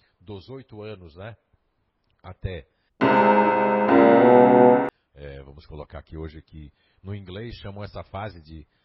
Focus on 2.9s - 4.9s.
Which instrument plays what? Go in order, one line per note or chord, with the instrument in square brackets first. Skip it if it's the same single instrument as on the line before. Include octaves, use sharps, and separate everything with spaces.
[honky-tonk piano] C2 C3 [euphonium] G#2
[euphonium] G#2
[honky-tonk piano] C#2 C#3 [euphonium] A#2
[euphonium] B2
B2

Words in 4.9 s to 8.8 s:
é, vamos colocar aqui hoje que no inglês chamam essa fase de